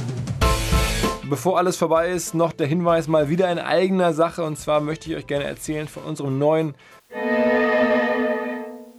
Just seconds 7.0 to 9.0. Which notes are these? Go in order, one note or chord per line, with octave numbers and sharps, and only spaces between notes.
A#3 B3 A4 D#5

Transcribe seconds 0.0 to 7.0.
Bevor alles vorbei ist, noch der Hinweis mal wieder in eigener Sache. Und zwar möchte ich euch gerne erzählen von unserem neuen